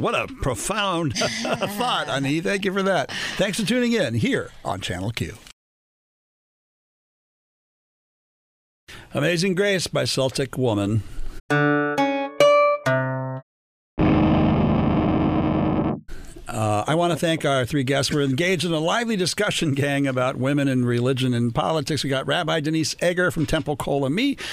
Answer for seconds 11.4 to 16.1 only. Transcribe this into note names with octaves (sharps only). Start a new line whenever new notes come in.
D3
C#4
D5
C3
F1 D#2 G#2